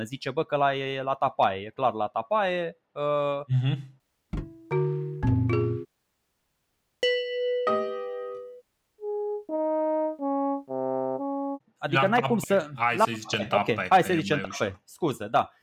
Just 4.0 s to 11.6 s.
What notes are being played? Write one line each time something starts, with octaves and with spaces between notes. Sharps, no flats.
D#4 E4
D3 F#4
F#2 A#2 C4
F4 G#4
B4
G4 D#5
G#4
D#4
C#4
C3
C#4